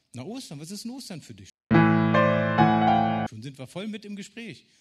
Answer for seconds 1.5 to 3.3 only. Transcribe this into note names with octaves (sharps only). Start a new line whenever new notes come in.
A2 E3
C5 D5
A2 E3 F#5 G#5
F#5
F5 G5